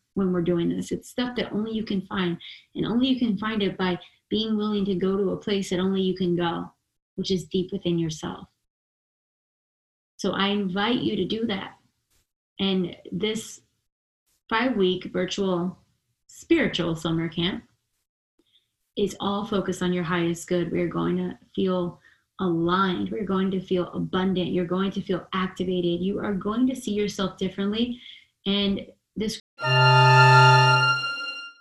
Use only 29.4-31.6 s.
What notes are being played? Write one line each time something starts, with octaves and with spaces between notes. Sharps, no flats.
C3 D#5 A5 F6